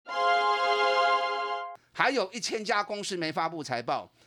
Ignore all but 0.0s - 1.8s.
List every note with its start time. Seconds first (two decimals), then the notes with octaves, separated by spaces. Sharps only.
0.11 G#4 C5 F5 C6 F6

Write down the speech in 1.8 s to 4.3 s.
还有一千家公司没发布财报，